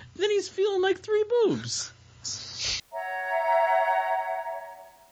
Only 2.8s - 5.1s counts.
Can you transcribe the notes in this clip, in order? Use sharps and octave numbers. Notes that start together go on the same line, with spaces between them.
C#5 E5 F#5 A#5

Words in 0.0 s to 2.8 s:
Then he's feeling like three boobs.